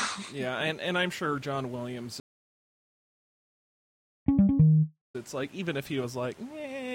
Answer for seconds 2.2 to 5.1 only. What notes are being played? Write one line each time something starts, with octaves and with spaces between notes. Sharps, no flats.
C#4
G3
C#4
D#3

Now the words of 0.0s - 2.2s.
yeah, and, and I'm sure John Williams.